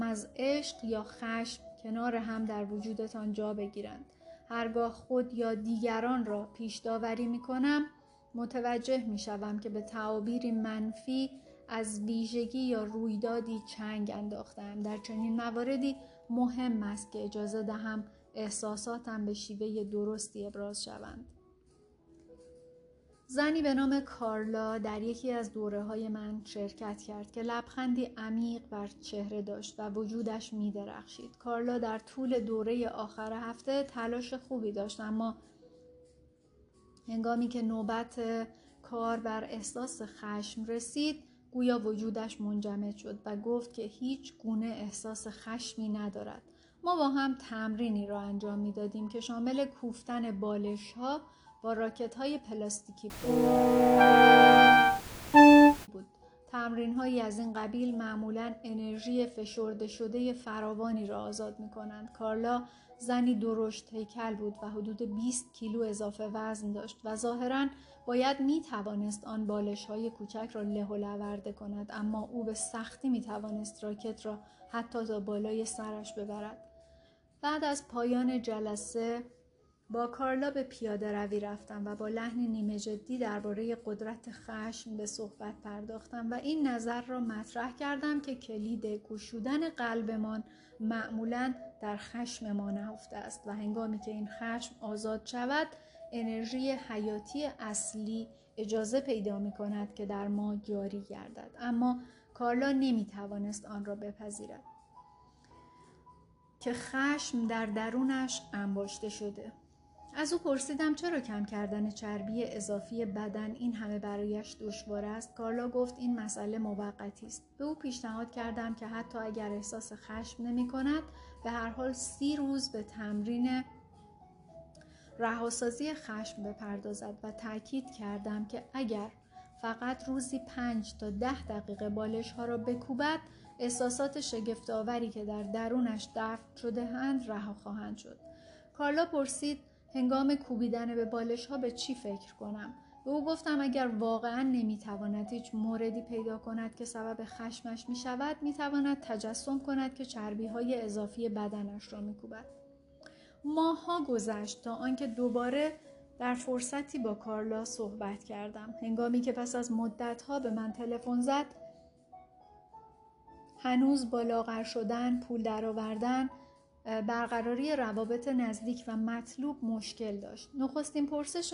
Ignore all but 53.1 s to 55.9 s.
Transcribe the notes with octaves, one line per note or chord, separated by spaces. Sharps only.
D#3 B3
A#3 G5
D4 A5